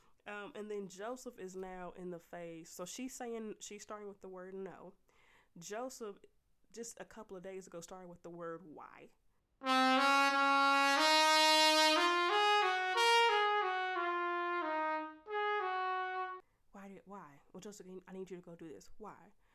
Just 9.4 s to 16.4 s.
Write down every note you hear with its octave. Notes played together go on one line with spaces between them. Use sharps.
C4
C#4
C#4
D#4
F4
G#4
F#4
A#4
G#4
F#4
F4
D#4
G#4
F#4